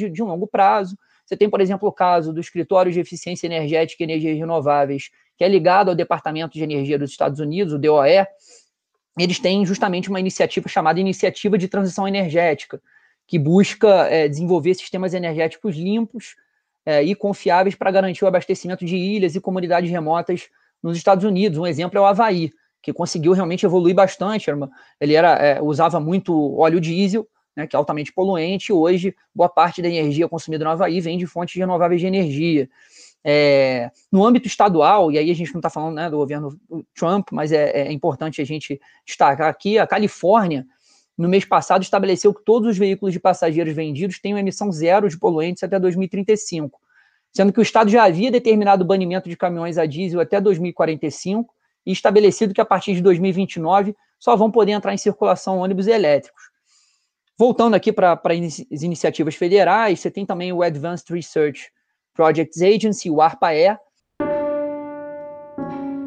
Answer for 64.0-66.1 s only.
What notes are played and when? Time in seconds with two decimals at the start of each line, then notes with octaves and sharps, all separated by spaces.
64.20 D4
65.58 C#4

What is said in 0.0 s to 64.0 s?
de, de um longo prazo. Você tem, por exemplo, o caso do Escritório de Eficiência Energética e Energias Renováveis, que é ligado ao Departamento de Energia dos Estados Unidos, o DOE. Eles têm justamente uma iniciativa chamada Iniciativa de Transição Energética, que busca é, desenvolver sistemas energéticos limpos é, e confiáveis para garantir o abastecimento de ilhas e comunidades remotas nos Estados Unidos. Um exemplo é o Havaí, que conseguiu realmente evoluir bastante. Ele era, é, usava muito óleo diesel, né, que é altamente poluente, e hoje boa parte da energia consumida no Havaí vem de fontes renováveis de energia. É, no âmbito estadual, e aí a gente não está falando né, do governo Trump, mas é, é, importante a gente destacar aqui, a Califórnia, no mês passado, estabeleceu que todos os veículos de passageiros vendidos tenham emissão zero de poluentes até 2035, sendo que o Estado já havia determinado o banimento de caminhões a diesel até 2045 e estabelecido que a partir de 2029 só vão poder entrar em circulação ônibus elétricos. Voltando aqui para as iniciativas federais, você tem também o Advanced Research Projects Agency, o ARPA-E,